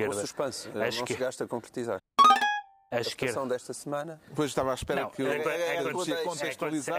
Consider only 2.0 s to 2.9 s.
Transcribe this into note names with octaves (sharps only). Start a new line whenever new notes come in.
C#6
D#6
G5
A5
G#5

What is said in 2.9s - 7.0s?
A, a esquerda... votação desta semana... Pois estava à espera não, que o é, é, é, contextualizasse...